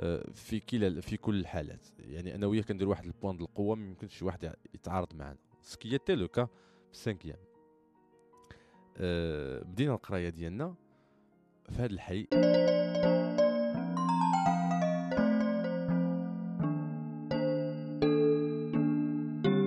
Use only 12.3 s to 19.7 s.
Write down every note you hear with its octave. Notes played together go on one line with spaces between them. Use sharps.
F3 A#3 D4 C5
D5
C5
D5
D5
F3 A#3 D4 C5
D5
F3 C4
C6
A#5
A5
G5
F3 C4 F5
F5
D#5
C5
F3 A3 C4 D5
D5
C5
F3 A3 C4
D#3 A#3 D4
D#3 A#3 D4 C5
D#3 A#3 D4 A4
D#3 A#3 D4
D3 G3 C4 G4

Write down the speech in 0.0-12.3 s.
في كلا في كل الحالات. يعني أنا وياه كندير واحد ال point ديال القوة ما يمكنش شي واحد يتعارض معنا. ce qui était le cas في ال cinquième أه بدينا القراية ديالنا في هذا الحي